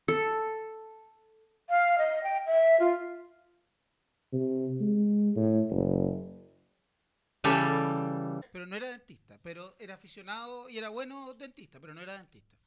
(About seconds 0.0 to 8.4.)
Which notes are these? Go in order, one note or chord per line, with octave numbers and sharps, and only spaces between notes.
A4
F5
D#5
G5
E5
F4
C3
G#3
A2
F#1
C#3 E3 G3 G4 A4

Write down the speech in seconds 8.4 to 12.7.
pero no era dentista. Pero era aficionado y era bueno dentista, pero no era dentista.